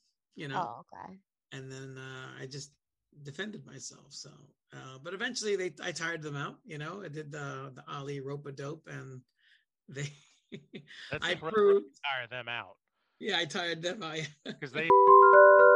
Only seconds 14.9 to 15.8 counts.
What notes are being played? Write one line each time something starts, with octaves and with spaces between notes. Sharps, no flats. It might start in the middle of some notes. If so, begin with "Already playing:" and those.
Already playing: G4 B4 B5
G4 C6
F6
D5 F#6
B4 F6